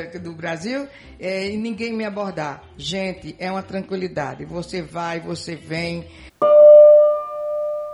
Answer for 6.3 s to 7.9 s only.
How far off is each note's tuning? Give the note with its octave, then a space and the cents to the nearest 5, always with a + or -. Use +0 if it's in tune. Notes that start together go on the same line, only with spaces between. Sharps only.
D5 +30 F5 +30